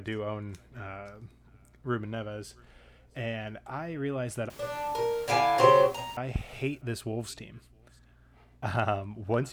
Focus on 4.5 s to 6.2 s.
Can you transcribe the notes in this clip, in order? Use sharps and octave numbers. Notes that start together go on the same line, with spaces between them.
D4
A#4
D3 E4 F5 G#5
C#3 F#3 G4 C5
A#5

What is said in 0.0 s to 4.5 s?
do own uh, Ruben Neves, and I realized that